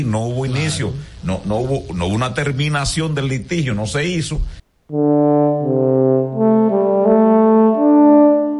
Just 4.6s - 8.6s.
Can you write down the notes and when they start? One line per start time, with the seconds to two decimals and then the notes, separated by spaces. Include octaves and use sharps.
4.92 D3
5.63 C3
6.35 A3
6.70 G3
7.06 A3
7.77 D4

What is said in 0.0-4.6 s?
no hubo inicio, no, no, hubo, no hubo una terminación del litigio, no se hizo.